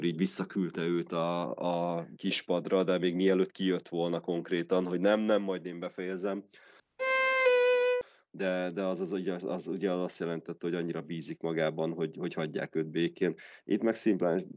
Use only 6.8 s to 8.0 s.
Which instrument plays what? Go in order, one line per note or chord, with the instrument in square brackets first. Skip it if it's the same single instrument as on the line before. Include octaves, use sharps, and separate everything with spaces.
[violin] C5
B4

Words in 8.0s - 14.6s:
de, de az, az, ugye, az ugye azt jelentette, hogy annyira bízik magában, hogy, hogy hagyják őt békén. Itt meg szimplán,